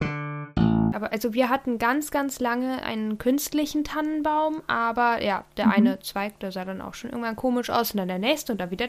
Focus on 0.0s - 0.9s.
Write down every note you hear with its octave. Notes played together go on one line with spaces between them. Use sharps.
D3
A1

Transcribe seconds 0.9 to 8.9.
Aber also wir hatten ganz, ganz lange einen künstlichen Tannenbaum, aber ja, der eine Zweig, der sah dann auch schon irgendwann komisch aus und dann der nächste und dann wieder